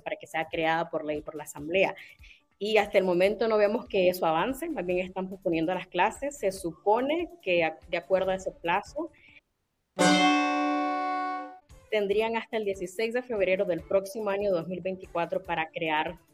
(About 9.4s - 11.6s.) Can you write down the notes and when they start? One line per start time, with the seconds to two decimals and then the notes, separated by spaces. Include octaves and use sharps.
9.99 F#3 D4 C5
10.19 F#4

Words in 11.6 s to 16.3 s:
tendrían hasta el 16 de febrero del próximo año 2024 para crear